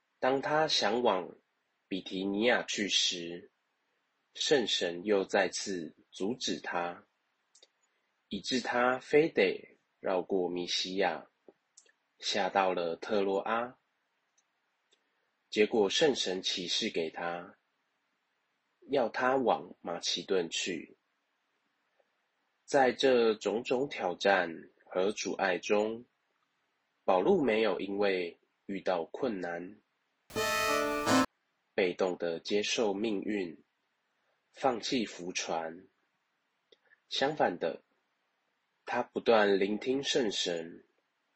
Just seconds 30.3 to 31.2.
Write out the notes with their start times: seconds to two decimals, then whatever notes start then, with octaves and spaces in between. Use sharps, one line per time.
30.36 A3 A4 D#5
30.69 D4
31.07 D3 E3 C4 D#4 C5 G#5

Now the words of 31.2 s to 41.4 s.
被动的接受命运，放弃福传。相反的，他不断聆听圣神，